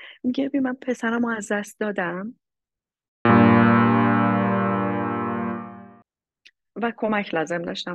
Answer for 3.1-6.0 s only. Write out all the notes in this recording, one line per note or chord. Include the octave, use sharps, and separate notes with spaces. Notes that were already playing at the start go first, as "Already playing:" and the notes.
G2 A#2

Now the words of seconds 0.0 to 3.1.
میگه بی من پسرم از دست دادم